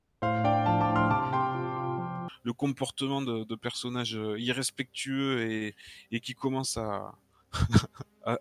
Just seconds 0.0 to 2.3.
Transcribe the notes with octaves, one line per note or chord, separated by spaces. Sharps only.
A2 C5 F5
D4 D5 G5
F3 F5 A5
A5 D6
A2
C6 F6
C3 A5 D6
C3 G5 C6
F4
F4
F3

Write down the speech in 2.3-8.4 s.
le comportement de, de personnages irrespectueux et, et qui commencent à, à,